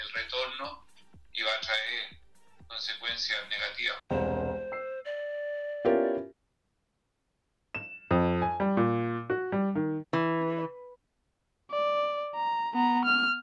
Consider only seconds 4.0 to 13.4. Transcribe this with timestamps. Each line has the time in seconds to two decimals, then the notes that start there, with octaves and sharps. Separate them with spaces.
4.10 E1 C2 C5
4.72 E6 C7
5.05 D5
5.85 B3 C#4 E4 F4 G4 A#4
7.75 E7
8.11 F2
8.42 G#5
8.60 G3
8.77 A#2
9.30 F#4
9.52 G3
9.75 D#3
10.13 E3
11.70 D5
12.35 A#5
12.74 B3 A#5
13.05 F6